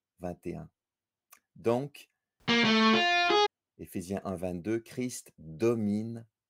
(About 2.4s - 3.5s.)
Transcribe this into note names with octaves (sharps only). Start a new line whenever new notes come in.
A#3
A3
F4
G#4